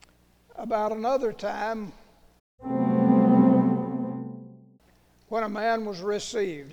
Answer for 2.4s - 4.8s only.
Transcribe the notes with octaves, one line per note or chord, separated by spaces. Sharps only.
C3 F#3 G3 A3 B3 C4